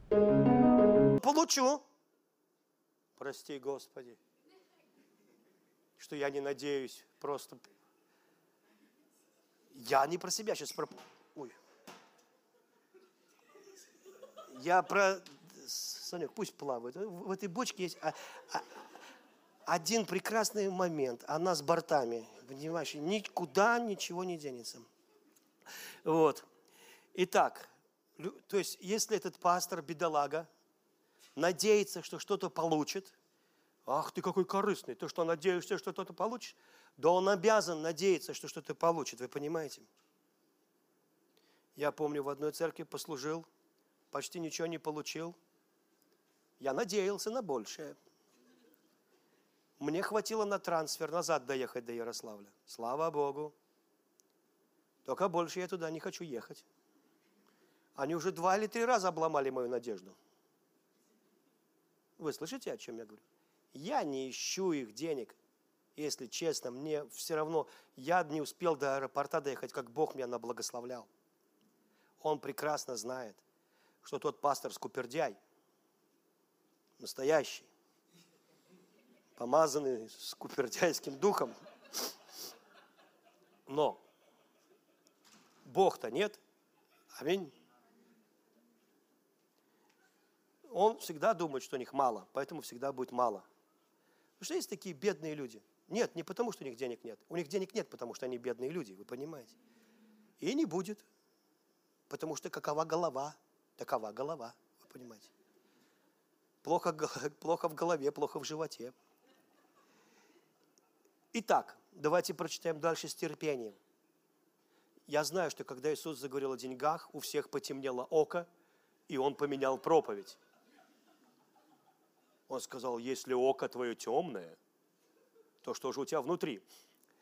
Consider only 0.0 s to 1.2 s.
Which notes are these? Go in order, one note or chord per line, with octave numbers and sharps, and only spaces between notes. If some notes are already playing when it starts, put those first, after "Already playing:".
G#3
C#3
B3
D#4
G#3
C#3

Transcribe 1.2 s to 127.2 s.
получу. Прости, Господи что я не надеюсь, просто... Я не про себя сейчас про... Ой. Я про... Санек, пусть плавает. В этой бочке есть а, а, один прекрасный момент. Она с бортами. Понимаешь, никуда ничего не денется. Вот. Итак, то есть, если этот пастор, бедолага, надеется, что что-то получит– Ах, ты какой корыстный, ты что, надеешься, что что-то получишь? Да он обязан надеяться, что что-то получит, вы понимаете? Я помню, в одной церкви послужил, почти ничего не получил. Я надеялся на большее. Мне хватило на трансфер назад доехать до Ярославля. Слава Богу. Только больше я туда не хочу ехать. Они уже два или три раза обломали мою надежду. Вы слышите, о чем я говорю? Я не ищу их денег. Если честно, мне все равно, я не успел до аэропорта доехать, как Бог меня наблагословлял. Он прекрасно знает, что тот пастор скупердяй, настоящий, помазанный скупердяйским духом. Но Бог-то нет. Аминь. Он всегда думает, что у них мало, поэтому всегда будет мало– Потому что есть такие бедные люди. Нет, не потому, что у них денег нет. У них денег нет, потому что они бедные люди, вы понимаете. И не будет. Потому что какова голова, такова голова, вы понимаете. Плохо, плохо в голове, плохо в животе. Итак, давайте прочитаем дальше с терпением. Я знаю, что когда Иисус заговорил о деньгах, у всех потемнело око, и Он поменял проповедь. Он сказал, если око твое темное, то что же у тебя внутри?